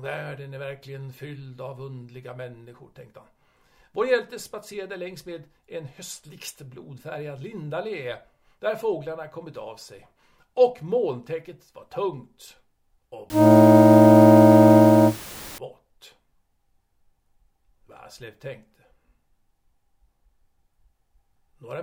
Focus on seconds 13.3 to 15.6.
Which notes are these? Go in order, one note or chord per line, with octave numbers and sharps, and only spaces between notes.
A2 D#4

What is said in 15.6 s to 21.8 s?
vått. Vaslev tänkte. Några